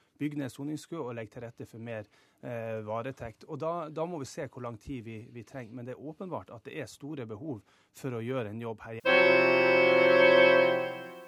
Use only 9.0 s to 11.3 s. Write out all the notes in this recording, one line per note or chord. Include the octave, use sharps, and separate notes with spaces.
C3 F3 F#3 E4 C5 C#5